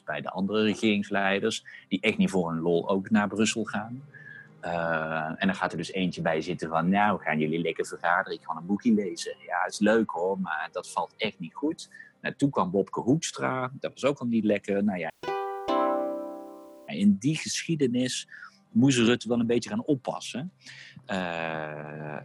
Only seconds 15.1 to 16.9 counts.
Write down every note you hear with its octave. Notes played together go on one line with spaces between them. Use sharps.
G4 B4
G3 C4 D4 E4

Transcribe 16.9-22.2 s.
in die geschiedenis moest Rutte wel een beetje gaan oppassen. Uh,